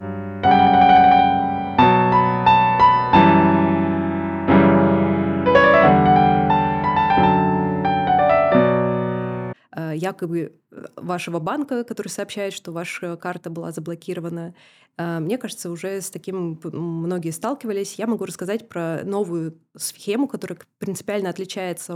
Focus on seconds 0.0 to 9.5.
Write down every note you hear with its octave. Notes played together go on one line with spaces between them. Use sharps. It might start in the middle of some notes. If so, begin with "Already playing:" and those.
Already playing: G2 F#3
F#2 C#3 G3 F#5
G5
F#5
G5
F#5
G5
F#5
G5
F#5
G5
F#5
B2 F#3 A5
B5
A5
B5
F#2 E3 G3 A5
F#2 C#3 E3 G3
B4
C#5
D5
E5
E2 D3 G3 F#5
F#5
G5
A5
B5
A5
G5
F#2 D3 F#3
A5
G5
F#5
D5
E5
B2 F#3 D5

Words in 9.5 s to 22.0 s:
якобы э, вашего банка, который сообщает, что ваша карта была заблокирована. Э, мне кажется, уже с таким многие сталкивались. Я могу рассказать про новую схему, которая принципиально отличается